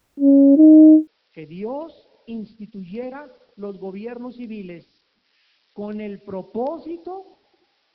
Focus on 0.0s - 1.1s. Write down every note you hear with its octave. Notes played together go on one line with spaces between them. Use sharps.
C#4
D#4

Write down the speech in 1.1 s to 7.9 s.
que Dios instituyera los gobiernos civiles con el propósito